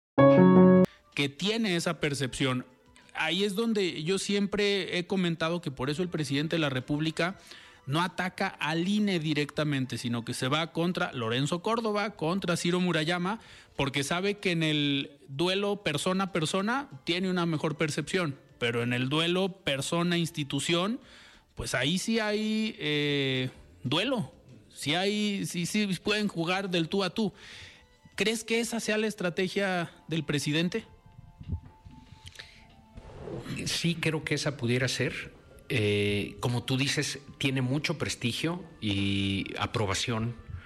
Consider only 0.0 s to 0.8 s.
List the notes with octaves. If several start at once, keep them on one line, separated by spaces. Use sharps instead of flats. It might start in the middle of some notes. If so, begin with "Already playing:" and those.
C#3 C#5
F#3
F#3